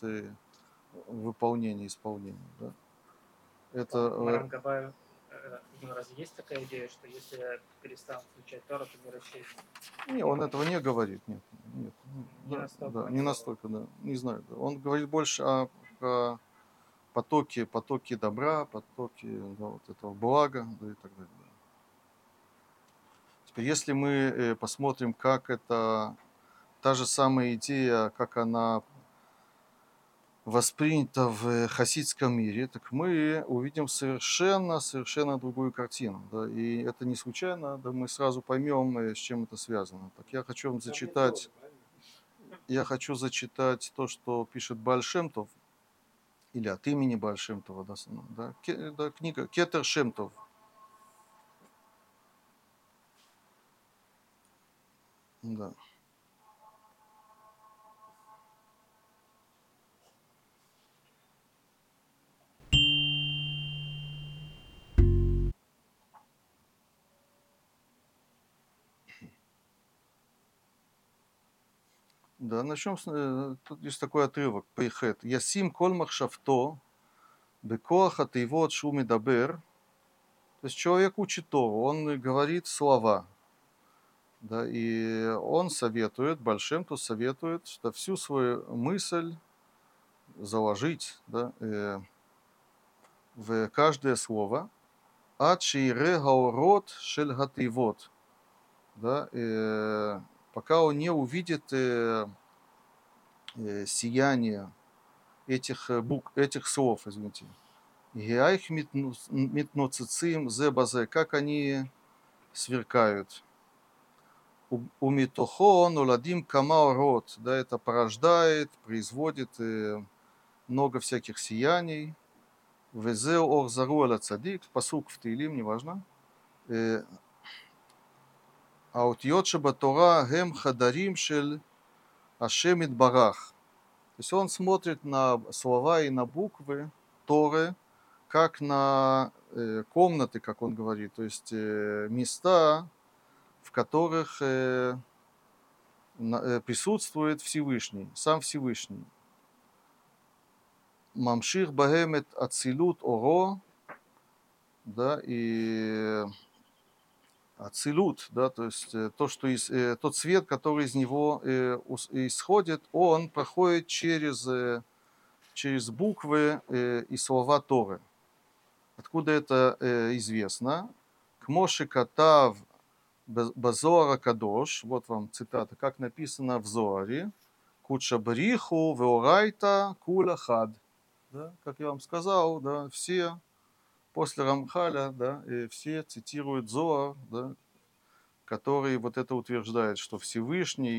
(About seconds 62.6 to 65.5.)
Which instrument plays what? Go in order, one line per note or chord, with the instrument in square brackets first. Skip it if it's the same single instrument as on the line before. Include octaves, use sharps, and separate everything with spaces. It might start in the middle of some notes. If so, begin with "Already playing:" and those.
[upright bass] D3 [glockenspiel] F7 G7
[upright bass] F#1 F4